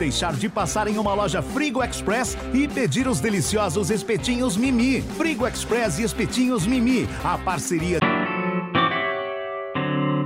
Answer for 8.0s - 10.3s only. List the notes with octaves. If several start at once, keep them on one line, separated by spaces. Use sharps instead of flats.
F#3 A#3 D4 E4 G4
F3 F#3 A4
E3 C4 C#4 F#4 D6
G4 C#5 E5 F#5
D3 F#3 C4